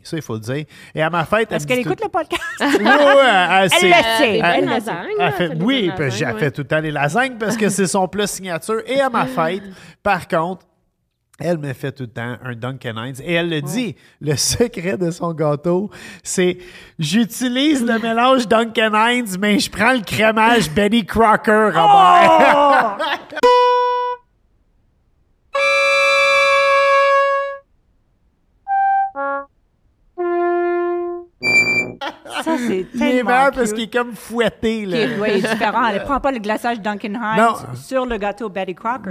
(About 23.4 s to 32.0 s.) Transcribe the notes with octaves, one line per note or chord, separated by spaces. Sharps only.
B4
C#5 D6 E6
G5
C#4
F4
A#1 B2 D7